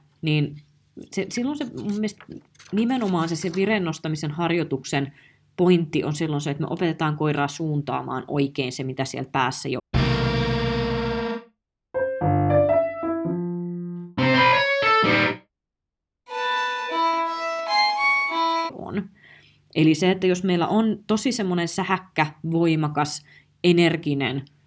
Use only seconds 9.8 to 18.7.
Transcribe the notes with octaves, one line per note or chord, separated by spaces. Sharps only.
B1 C3 D#3 A3 A#3
C5
G1
D5
E5
E4
F3
C3 C4
C5 B5
C#5
A4
G3 D#4
B4 A5
E4
E5
G#5 C6
C#6
E4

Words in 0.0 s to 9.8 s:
niin se, silloin se mun mielestä nimenomaan se, se viren nostamisen harjoituksen pointti on silloin se, että me opetetaan koiraa suuntaamaan oikein se, mitä siellä päässä jo